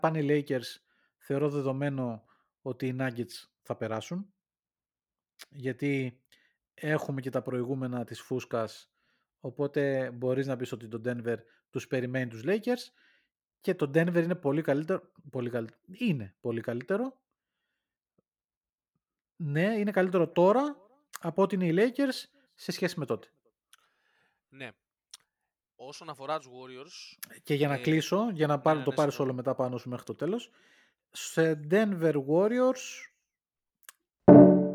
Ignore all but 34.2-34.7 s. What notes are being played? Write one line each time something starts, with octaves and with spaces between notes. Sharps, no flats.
C#3 F#3 A3 D4